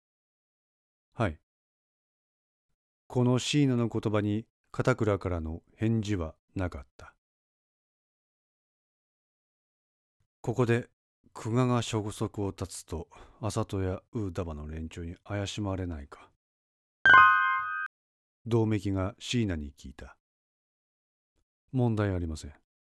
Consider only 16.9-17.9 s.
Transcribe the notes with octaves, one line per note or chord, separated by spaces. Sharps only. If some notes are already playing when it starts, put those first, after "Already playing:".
C6 D#6 F#6 G6